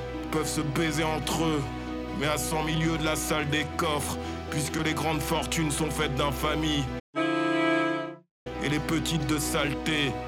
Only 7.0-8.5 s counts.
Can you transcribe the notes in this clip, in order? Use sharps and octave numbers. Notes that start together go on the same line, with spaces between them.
D3 F3 E4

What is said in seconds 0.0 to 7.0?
peuvent se baiser entre eux, mais à 100 milieux de la salle des coffres, puisque les grandes fortunes sont faites d'infamie